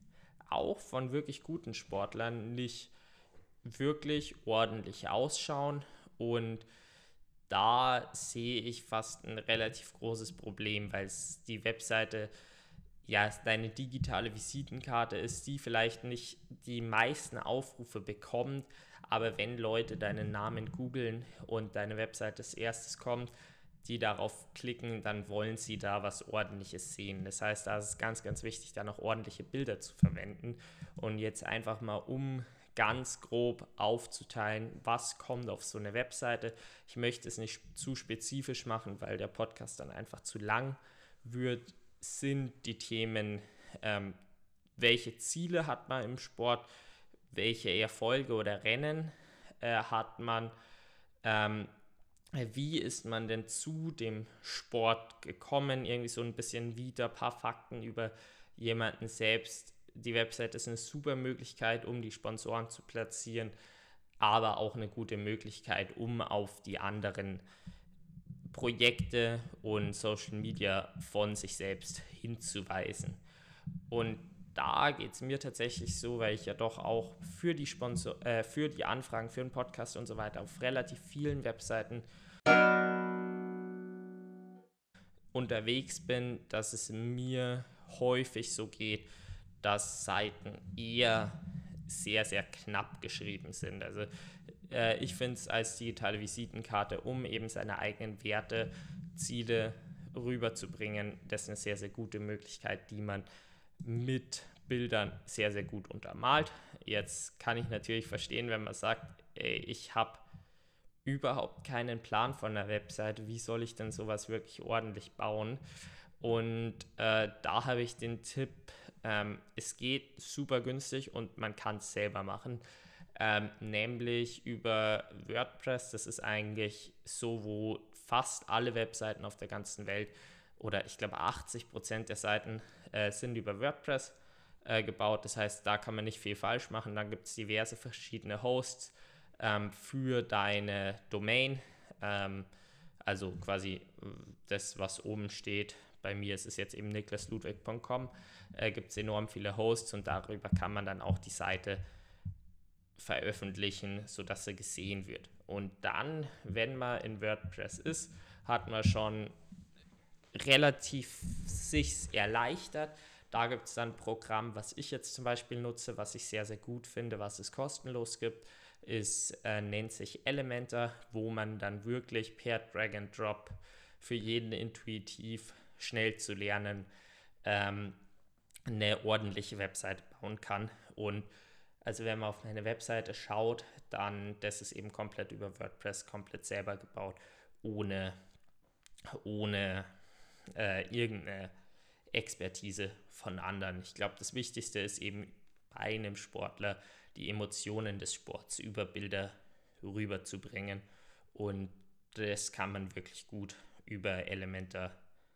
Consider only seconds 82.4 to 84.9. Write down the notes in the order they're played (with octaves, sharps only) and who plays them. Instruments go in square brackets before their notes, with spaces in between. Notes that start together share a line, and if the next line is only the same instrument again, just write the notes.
[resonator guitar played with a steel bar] F#3 B3 D4 A#4 D5 D#5